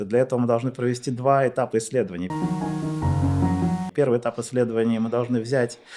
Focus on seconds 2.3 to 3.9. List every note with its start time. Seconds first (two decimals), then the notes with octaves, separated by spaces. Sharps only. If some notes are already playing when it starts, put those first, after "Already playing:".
Already playing: D#3 A#5
2.42 F#3
2.61 D#3 G#5
2.82 D#3
3.02 F#1 A#5
3.22 F#2
3.42 F#3 A#5
3.62 F#3